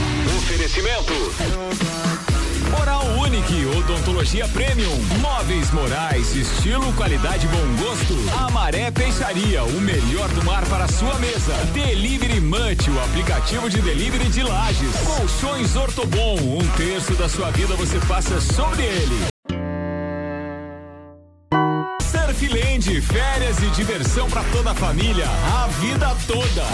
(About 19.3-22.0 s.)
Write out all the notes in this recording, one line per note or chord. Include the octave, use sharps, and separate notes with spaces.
F2 D3 F3
D#3 F#4 B5